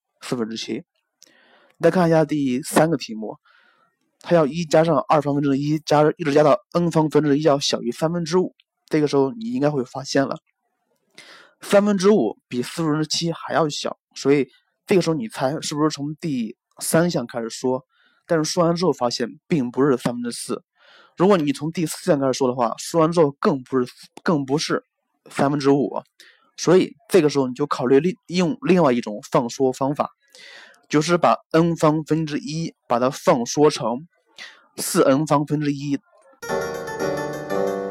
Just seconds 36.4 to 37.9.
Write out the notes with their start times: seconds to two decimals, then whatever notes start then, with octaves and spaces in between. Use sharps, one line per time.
36.43 A#4
36.49 D#2 D#3 F#3 A4
36.61 A#4
36.74 C5
36.87 A4
37.00 D#2 D3 F#3 A#4
37.17 A4
37.33 C5
37.50 G2 F#3 D5
37.67 C5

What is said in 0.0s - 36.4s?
四分之七，再看一下第三个题目，它要一加上二分之一加一直加到 n 方分之一要小于三分之五。这个时候你应该会发现了，三分之五比四分之七还要小，所以这个时候你猜是不是从第三项开始说？但是说完之后发现并不是三分之四。如果你从第四项开始说的话，说完之后更不是更不是三分之五。所以这个时候你就考虑另用另外一种放缩方法，就是把 n 方分之一把它放缩成 四 n 方分之一，